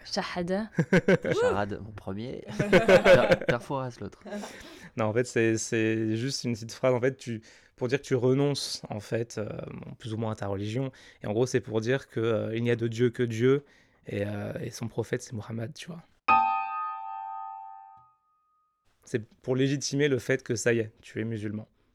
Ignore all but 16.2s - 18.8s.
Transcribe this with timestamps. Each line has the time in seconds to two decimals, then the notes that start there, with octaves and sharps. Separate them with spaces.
16.28 G5 A5 D#6 D#7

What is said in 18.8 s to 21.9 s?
C'est pour légitimer le fait que ça y est, tu es musulman.